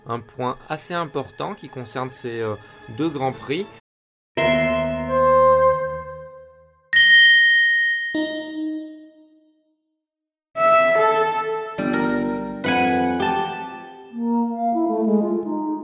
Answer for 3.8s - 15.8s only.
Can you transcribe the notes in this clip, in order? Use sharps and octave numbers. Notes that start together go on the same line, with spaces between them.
D#2 B3 A#4 E5 C6
C5
A#6 G7
D#4
E5
A4
G1 G3
A#4
F2 B4 F#5 G#5
G4 A5
A#3
F5
E4
A3
G#3
F4
D#4